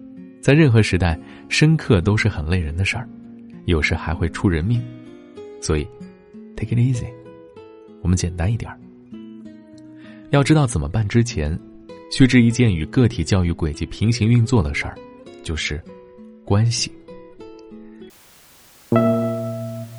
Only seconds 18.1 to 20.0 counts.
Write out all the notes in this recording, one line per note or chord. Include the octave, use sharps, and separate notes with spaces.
A#2 E5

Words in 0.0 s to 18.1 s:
在任何时代，深刻都是很累人的事儿，有时还会出人命。所以，take it easy，我们简单一点儿。要知道怎么办之前，须知一件与个体教育轨迹平行运作的事儿，就是关系。